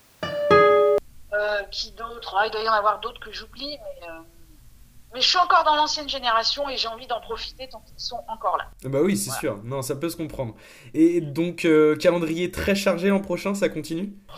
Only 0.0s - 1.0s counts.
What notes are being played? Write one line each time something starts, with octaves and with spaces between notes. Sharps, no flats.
D5
G#4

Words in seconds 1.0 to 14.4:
Euh, qui d'autres ah, Il doit y en avoir d'autres que j'oublie, mais, euh, mais je suis encore dans l'ancienne génération et j'ai envie d'en profiter tant qu'ils sont encore là. Bah oui, c'est voilà. sûr. Non, ça peut se comprendre. Et donc, euh, calendrier très chargé l'an prochain, ça continue?